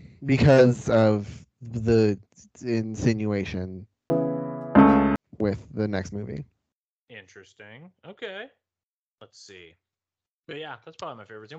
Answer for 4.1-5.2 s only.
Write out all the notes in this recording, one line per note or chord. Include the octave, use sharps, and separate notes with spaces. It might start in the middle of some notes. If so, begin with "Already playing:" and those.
Already playing: C#3 E3 B3 E4
C#2 C#3 A3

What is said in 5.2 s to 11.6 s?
with the next movie. Interesting. Okay. Let's see. But yeah, that's probably my favorite scene.